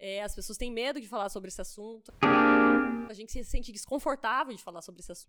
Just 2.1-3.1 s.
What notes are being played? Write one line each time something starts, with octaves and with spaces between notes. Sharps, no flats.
A#3 C4 D4 G4 G#4